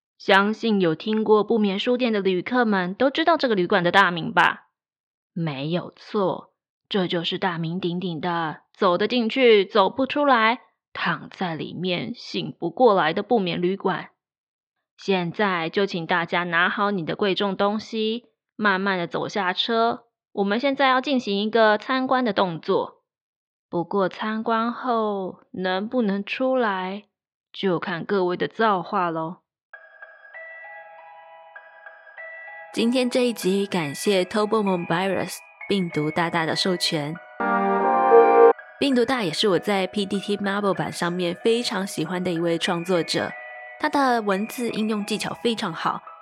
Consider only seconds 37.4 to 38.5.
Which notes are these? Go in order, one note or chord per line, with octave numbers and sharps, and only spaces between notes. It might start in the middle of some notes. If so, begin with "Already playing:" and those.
Already playing: G3 A#3 D4 G4 A#4
A#3 D4 F4 C5 D5 G5
A#4
G#4
A#4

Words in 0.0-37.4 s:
相信有听过不眠书店的旅客们都知道这个旅馆的大名吧？没有错，这就是大名鼎鼎的走得进去走不出来，躺在里面醒不过来的不眠旅馆。现在就请大家拿好你的贵重东西，慢慢的走下车。我们现在要进行一个参观的动作，不过参观后能不能出来，就看各位的造化喽。今天这一集感谢 Tobomo Virus 病毒大大的授权，